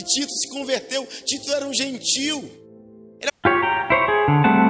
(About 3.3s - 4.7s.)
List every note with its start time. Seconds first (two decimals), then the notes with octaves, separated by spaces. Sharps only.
3.45 F4 G4 C#5
3.62 G5 A#5
3.90 E4 C5 C#5
4.08 G#4
4.28 D3
4.44 G3 A3 C4 F#5 A5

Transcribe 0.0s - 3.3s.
Tito se converteu. Tito era um gentil. Era